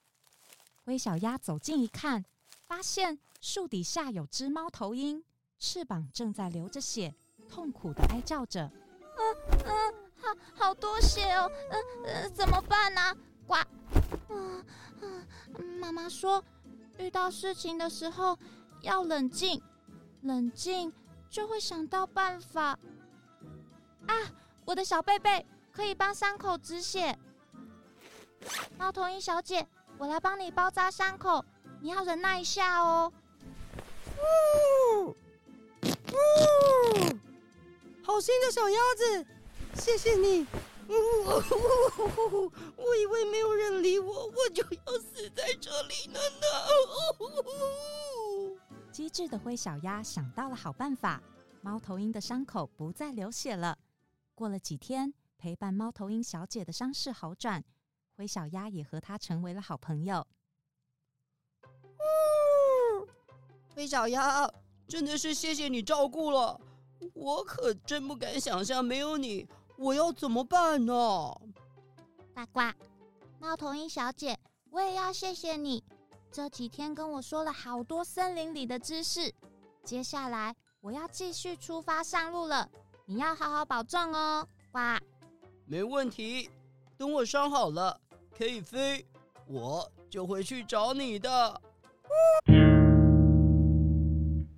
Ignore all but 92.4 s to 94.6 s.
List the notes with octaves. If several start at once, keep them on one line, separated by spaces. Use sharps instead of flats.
D#2 A2 D#3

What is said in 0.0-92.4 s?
灰小鸭走近一看，发现树底下有只猫头鹰，翅膀正在流着血，痛苦地哀叫着。嗯嗯，好好多血哦，嗯呃，怎么办呢？呱，嗯嗯，妈妈说，遇到事情的时候要冷静，冷静就会想到办法。啊，我的小贝贝可以帮伤口止血。猫头鹰小姐，我来帮你包扎伤口，你要忍耐一下哦。呜呜，好心的小鸭子，谢谢你。呜呜，我以为没有人理我，我就要死在这里了呢。机智的灰小鸭想到了好办法，猫头鹰的伤口不再流血了。过了几天，陪伴猫头鹰小姐的伤势好转，灰小鸭也和她成为了好朋友。呜，灰小鸭，真的是谢谢你照顾了，我可真不敢想象没有你。我要怎么办呢？呱呱，猫头鹰小姐，我也要谢谢你。这几天跟我说了好多森林里的知识。接下来我要继续出发上路了，你要好好保重哦。哇，没问题。等我伤好了，可以飞，我就会去找你的。